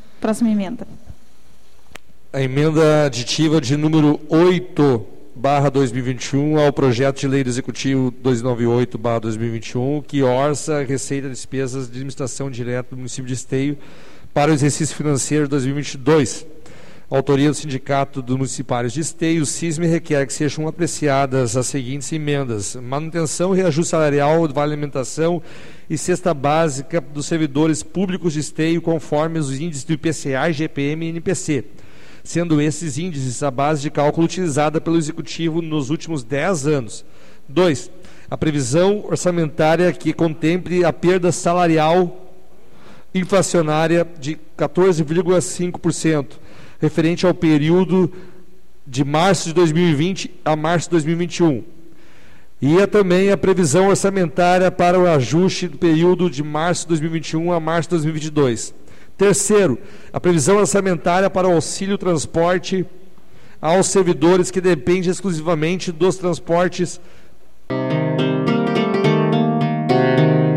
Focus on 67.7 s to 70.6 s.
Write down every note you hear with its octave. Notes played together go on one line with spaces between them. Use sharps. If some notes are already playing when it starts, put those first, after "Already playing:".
Already playing: C3 G3 D#4
D#3
G3 C4 C5
G3 A#3 A#4
G4
G3 A3 A4
G4
D#3 A3 A4
A#3
D#3
C3 F#4
D#3